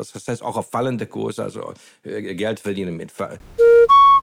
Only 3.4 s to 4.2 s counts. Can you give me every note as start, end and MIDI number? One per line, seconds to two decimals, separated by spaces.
3.59 3.84 70
3.89 4.17 85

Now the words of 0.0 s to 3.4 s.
Das heißt auch auf fallende Kurse, also äh, Geld verdienen mit,